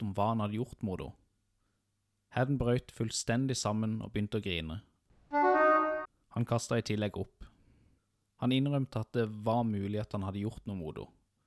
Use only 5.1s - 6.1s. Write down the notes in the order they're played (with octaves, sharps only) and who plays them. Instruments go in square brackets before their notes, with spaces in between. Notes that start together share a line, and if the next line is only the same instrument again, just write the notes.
[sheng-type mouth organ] D4
F#4
D#4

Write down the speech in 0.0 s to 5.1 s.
om hva han hadde gjort mot henne. Hadden brøt fullstendig sammen og begynte å grine.